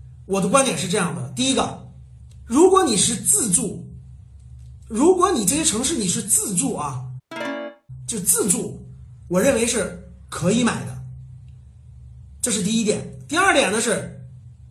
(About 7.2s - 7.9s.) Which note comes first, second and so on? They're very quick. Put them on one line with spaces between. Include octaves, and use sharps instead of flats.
E4 A#3 D5 C#4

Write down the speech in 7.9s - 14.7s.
就自住，我认为是可以买的。这是第一点。第二点呢是，